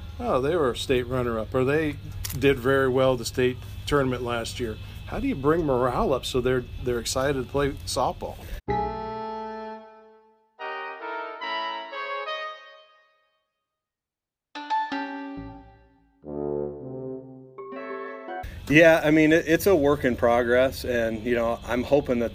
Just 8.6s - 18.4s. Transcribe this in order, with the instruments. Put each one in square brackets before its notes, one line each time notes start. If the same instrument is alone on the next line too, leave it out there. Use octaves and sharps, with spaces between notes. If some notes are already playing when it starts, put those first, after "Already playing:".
[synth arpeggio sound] B1 B6 [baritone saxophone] A3 [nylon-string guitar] G#4
[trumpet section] C#4 G4 A#4 D#5 F#5 A#5
D#4 E4 A4 A#4
A3 C#4 E4 A#5 B5
G#4 C5 C#5
D#5
[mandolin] D4
A5
[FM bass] C#4 [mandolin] G4
[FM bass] A1
[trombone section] D2
C3
[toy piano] G4
[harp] C4 E5 [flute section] A4 C#5
[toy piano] G4
[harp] E5
[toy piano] F4 C#5 [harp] F#5